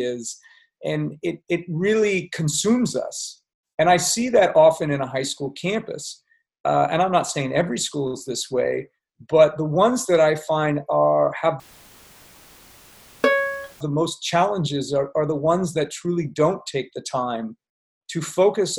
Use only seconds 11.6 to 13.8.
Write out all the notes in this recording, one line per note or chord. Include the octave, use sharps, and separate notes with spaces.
C#5